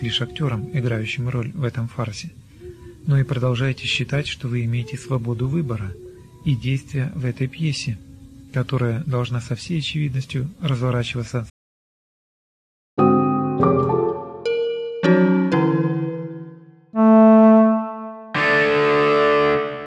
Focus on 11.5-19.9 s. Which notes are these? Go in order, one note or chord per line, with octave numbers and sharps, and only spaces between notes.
G#2 D3 C4 F#4 D#6
F1 G4 G#4 C#5 D6
F4 A4 A5
A#4
F3 F#3 C#4 D#4 F#4
D3 E3 E4 B4
A3
D3 A3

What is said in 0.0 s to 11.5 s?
лишь актером, играющим роль в этом фарсе, но и продолжаете считать, что вы имеете свободу выбора и действия в этой пьесе, которая должна со всей очевидностью разворачиваться